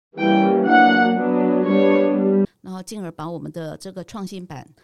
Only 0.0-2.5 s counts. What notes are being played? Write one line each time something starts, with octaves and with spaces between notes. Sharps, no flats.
E3 G3 A#3 C#4 G5
F#3 A#3 D4 F#5
F#3 B3 D4
G3 B3 D4 C#5
G3